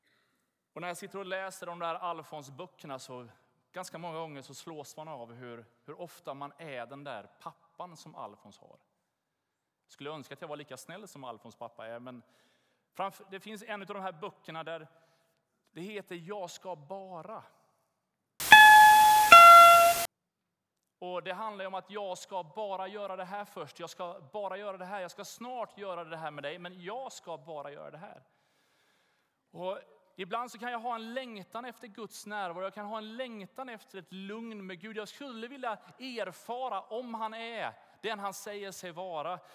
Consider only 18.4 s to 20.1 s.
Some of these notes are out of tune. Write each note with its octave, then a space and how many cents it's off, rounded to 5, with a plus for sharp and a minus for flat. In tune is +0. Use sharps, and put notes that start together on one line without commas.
G#5 +45
F5 -35